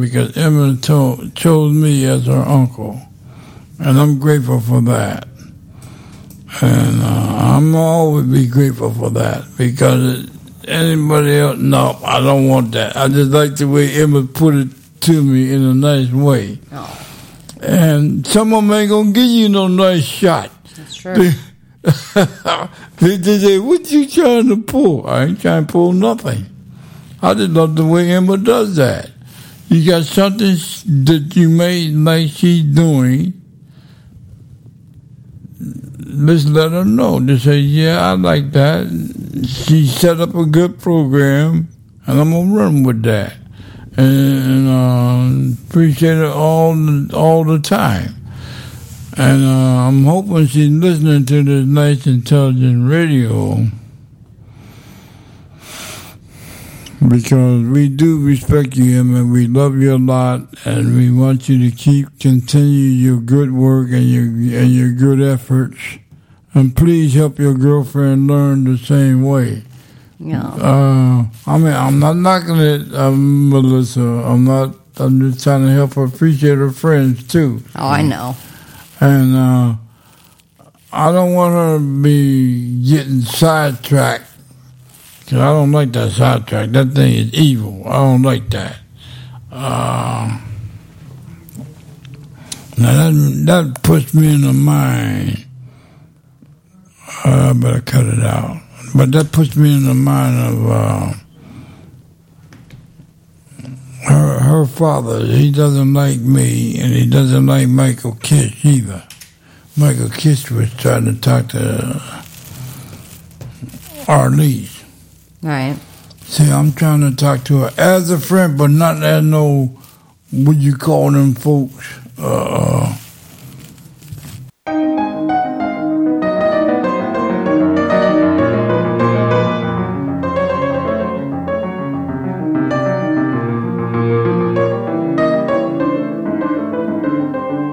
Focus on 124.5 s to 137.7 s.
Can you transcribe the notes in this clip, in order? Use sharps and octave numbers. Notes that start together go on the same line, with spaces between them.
D#4 G5
C4
G#3 G#5
D#3
D#4 F#5
C4
G#3 F5
D#3
D#4
B3
F#3 D#5
A2 D#5
D#4 D5
B3
F#3 C5
A2
A#3 C5
F#3
D#3 C#5
F#2
A#3 D5
F#3 D#5
D#3 D5
F#2
A#2 C#5
G#3
F3 B4
A#2
A#2 C5
G#3
F3 B4
A#2
F2
F#3
C#3
F2
F2 C5
F#3 C#5
C#3 C5
C#5
F2 C5
A3 C#5
F#3 C5
C#3
F2
A3 C#5
F#3
C#3
F2
C3
F#3
D#3
C3
C3 D5
F#3
D#3
C3
A#2
A#3
F3
A#2
A#2
A#3
F3
A#2
A#3 C#5
G3
E3
C#3
A#3 D#5
G3
E3 C#5
C#3
D4 C5
A3
E3
G#2
D4 C5
A3
E3 B4
G#2
D3 C5
C4
G3 C5
D3